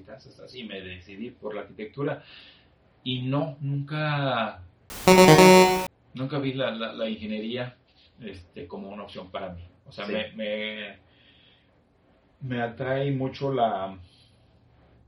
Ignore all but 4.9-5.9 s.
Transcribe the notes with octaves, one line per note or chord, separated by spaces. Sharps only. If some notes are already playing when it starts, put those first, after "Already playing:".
F#3
F#3
D#3
F#3